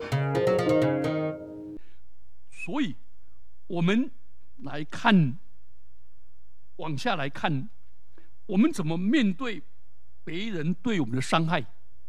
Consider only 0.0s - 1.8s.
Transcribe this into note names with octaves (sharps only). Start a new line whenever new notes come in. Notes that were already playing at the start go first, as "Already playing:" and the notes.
Already playing: A#4
C#3
F3 G#4
F#3 G#4
F3
D#3 D#4
C#3
D#3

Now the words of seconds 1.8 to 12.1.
所以，我们来看，往下来看，我们怎么面对别人对我们的伤害？